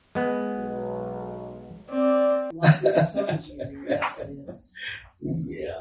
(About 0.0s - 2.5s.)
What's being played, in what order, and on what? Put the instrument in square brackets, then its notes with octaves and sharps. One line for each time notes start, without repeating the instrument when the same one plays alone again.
[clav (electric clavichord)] G#3 B3
[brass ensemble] B1
[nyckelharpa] C4 [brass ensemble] D5